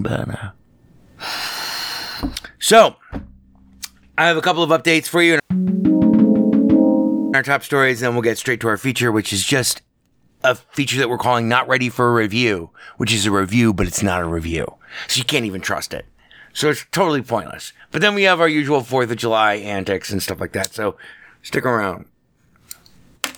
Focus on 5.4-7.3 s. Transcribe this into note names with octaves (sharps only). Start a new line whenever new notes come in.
F#3
G#3
C4 D#4
A3 C#4
A3
G#3 C4
A3
A3 C#4
C4 D#4